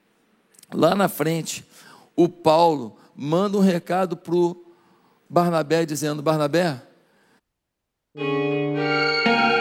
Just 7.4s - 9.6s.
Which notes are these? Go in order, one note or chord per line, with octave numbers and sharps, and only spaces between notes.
D3 C#4 G#4
G4 A#4 F6 C#7
D2 A#3 G5 G#5 F6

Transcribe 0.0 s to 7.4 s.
Lá na frente, o Paulo manda um recado para o Barnabé, dizendo: Barnabé,